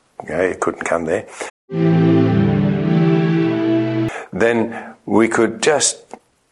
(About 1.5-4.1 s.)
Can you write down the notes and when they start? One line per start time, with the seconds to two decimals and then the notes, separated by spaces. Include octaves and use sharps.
1.68 A2 E3 A3 C4 G4
2.25 E2 D3 G3
2.81 E3 A3 E4 G4
3.38 B2 A3 E4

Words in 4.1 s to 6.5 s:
then we could just